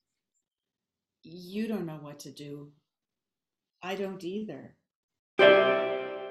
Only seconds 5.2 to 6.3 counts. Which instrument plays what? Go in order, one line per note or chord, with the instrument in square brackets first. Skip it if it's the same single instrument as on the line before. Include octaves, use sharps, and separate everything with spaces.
[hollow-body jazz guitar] G4 C5 D5 E5